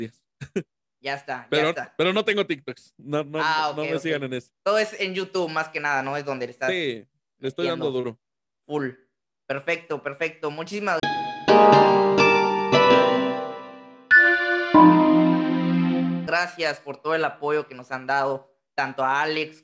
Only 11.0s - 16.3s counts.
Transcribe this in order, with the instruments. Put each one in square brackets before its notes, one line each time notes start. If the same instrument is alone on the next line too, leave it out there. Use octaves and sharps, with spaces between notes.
[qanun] G#5
G3 G#3 A#3 G4
G3 A#5 C6
A#4 A5 D6
B4 D5 E5 B5
C4 A#4
[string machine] F4 D5 [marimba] F#6 A6
[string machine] F3 C4 [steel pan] D#4 [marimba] B5 C6